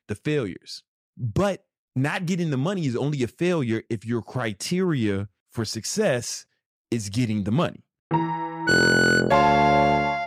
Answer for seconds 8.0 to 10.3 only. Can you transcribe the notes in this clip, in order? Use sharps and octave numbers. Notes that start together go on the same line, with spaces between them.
E3 A#5
F1 F#6
D2 C#5 F5 A5 C6